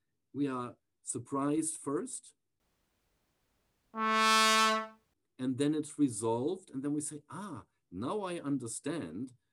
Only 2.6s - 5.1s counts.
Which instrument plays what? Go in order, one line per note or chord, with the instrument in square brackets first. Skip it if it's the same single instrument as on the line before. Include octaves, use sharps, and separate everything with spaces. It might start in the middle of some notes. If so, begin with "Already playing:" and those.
[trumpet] A3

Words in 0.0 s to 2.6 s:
we are surprised first